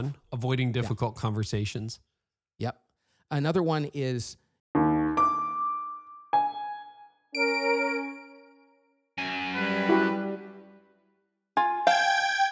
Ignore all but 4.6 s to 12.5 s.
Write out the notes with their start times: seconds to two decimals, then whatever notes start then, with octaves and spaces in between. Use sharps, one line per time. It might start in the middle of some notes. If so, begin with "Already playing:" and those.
4.75 D#2
5.17 D6
6.33 G#5
7.35 C#4 A#4 D7
9.18 F#2 G#5
9.55 G3 B4
9.89 E4 F#4 G4
11.57 F4 G#5
11.87 F5 G5 A5 G#6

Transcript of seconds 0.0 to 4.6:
one, avoiding difficult conversations. Yep. Another one is